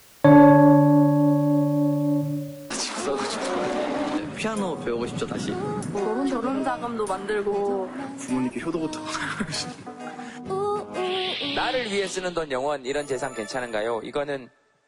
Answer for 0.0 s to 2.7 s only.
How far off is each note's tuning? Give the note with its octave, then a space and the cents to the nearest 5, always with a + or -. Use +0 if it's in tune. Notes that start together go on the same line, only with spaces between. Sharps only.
D3 +15 D4 -20 C#5 +0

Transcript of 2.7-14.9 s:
집 사고 싶어요. 피아노 배우고 싶죠, 다시. 결혼, 결혼 자금도 만들고. 부모님께 효도부터. 나를 위해 쓰는 돈 영원 이런 재산 괜찮은가요? 이거는